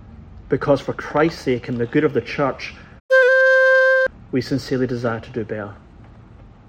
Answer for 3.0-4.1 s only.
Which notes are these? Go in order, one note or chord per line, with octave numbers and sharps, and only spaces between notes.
C5
B4
C5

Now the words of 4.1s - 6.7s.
we sincerely desire to do better.